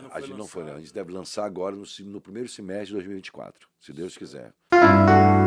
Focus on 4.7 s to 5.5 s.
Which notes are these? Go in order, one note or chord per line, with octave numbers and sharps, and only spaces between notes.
F4
G2 E4
A3 F#4